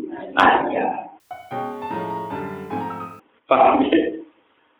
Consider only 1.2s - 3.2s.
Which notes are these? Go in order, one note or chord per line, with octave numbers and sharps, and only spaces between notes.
F#5
B2 G#3 C#4 G5
A5
A2 F3 G#3 C#4 A#5
A#5
F#2 D3 G3 A5
G#2 F3 A3 C4 G#5
A#5
E6
D#6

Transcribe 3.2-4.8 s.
Paham ya?